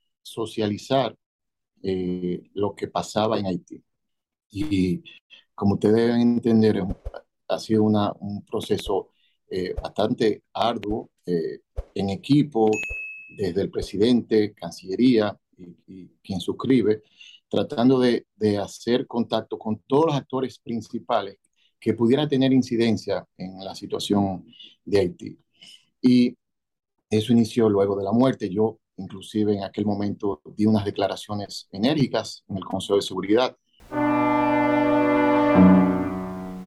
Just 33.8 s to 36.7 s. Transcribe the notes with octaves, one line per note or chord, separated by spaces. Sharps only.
B2 D4
F#2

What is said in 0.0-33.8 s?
socializar lo que pasaba en Haití. Y como ustedes deben entender, ha sido un proceso bastante arduo en equipo, desde el presidente, Cancillería y, y quien suscribe, tratando de, de, hacer contacto con todos los actores principales que pudiera tener incidencia en la situación de Haití. Y eso inició luego de la muerte. Yo, inclusive, en aquel momento di unas declaraciones enérgicas en el Consejo de Seguridad.